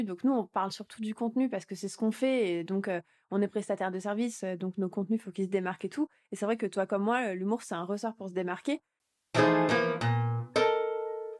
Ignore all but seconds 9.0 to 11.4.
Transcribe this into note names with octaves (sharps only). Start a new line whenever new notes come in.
E3 F3 A3 D#4 G#4 C5
E3 F3 A#3
A#2
A4 A#4 D#5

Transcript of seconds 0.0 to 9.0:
Donc nous, on parle surtout du contenu parce que c'est ce qu'on fait et donc on est prestataire de service, donc nos contenus faut qu'ils se démarquent et tout. Et c'est vrai que toi comme moi, l'humour c'est un ressort pour se démarquer